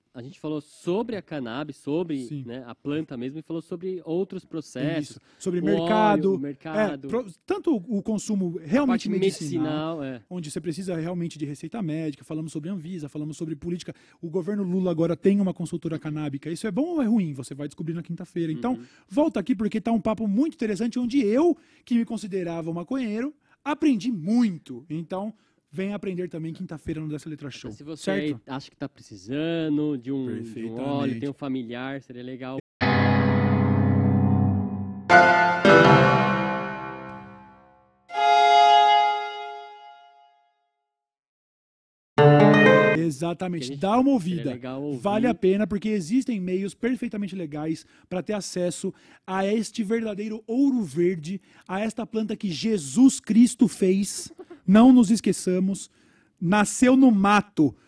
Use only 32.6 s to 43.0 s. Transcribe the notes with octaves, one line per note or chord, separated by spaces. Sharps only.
G2 C3 G#3 B3 G#4
F3 F5 F#6
E3 G3
C2
G#4 F5
D3
G#3
D#5
C5